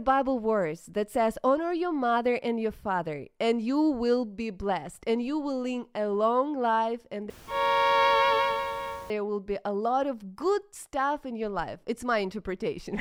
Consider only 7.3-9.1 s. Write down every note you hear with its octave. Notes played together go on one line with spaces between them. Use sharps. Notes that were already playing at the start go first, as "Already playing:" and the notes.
A#4 C#5